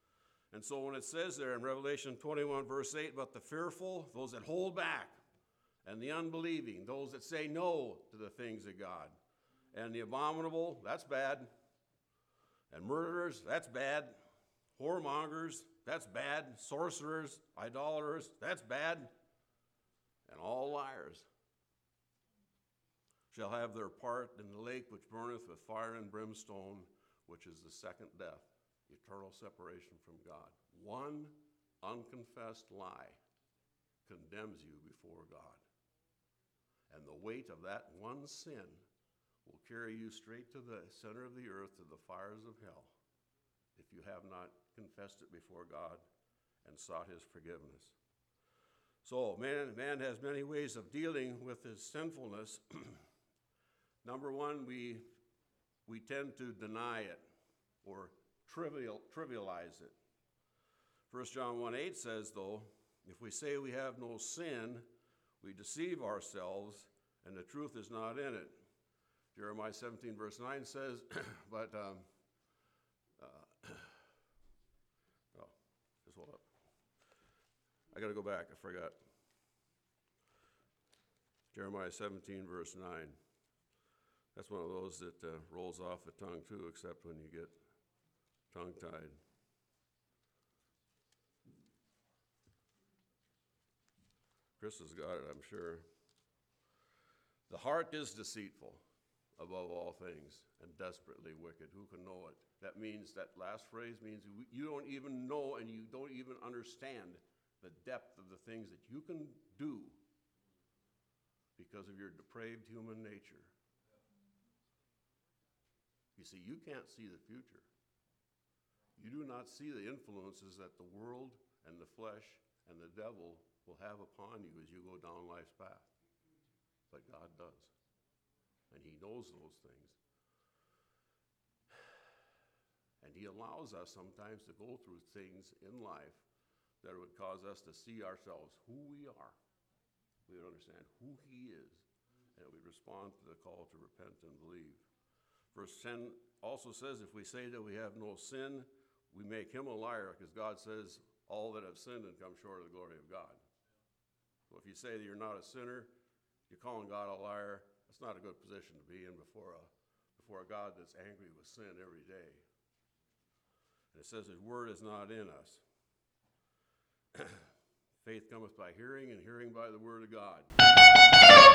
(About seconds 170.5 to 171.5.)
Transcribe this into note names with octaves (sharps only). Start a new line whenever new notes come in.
F#5
F#5
F#5
F#5
F5
D5
C#5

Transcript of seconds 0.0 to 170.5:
And so when it says there in Revelation 21, verse 8, about the fearful, those that hold back, and the unbelieving, those that say no to the things of God. And the abominable, that's bad. And murderers, that's bad. Whoremongers, that's bad. Sorcerers, idolaters, that's bad. And all liars shall have their part in the lake which burneth with fire and brimstone, which is the second death, eternal separation from God. One unconfessed lie condemns you before God. And the weight of that one sin will carry you straight to the center of the earth, to the fires of hell, if you have not confessed it before God and sought his forgiveness. So, man, man has many ways of dealing with his sinfulness. Number one, we, we tend to deny it or trivial, trivialize it. 1 John 1 8 says, though, if we say we have no sin, we deceive ourselves, and the truth is not in it. Jeremiah 17, verse 9 says, but, um, uh, oh, just hold up. I got to go back, I forgot. Jeremiah 17, verse 9. That's one of those that uh, rolls off the tongue too, except when you get tongue tied. Chris has got it, I'm sure. The heart is deceitful above all things and desperately wicked. Who can know it? That means, that last phrase means you don't even know and you don't even understand the depth of the things that you can do because of your depraved human nature. You see, you can't see the future. You do not see the influences that the world and the flesh and the devil will have upon you as you go down life's path. But God does. And He knows those things. And He allows us sometimes to go through things in life that would cause us to see ourselves who we are. We would understand who He is. And we respond to the call to repent and believe. Verse 10 also says, if we say that we have no sin, we make him a liar, because God says, all that have sinned and come short of the glory of God. So if you say that you're not a sinner, you're calling God a liar, that's not a good position to be in before a, before a God that's angry with sin every day. And it says his word is not in us. Faith cometh by hearing, and hearing by the word of God.